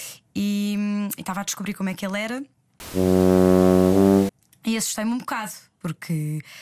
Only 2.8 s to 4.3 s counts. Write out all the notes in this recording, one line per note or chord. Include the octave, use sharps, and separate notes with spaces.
F#2
G2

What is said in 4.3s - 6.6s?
E assustei-me um bocado, porque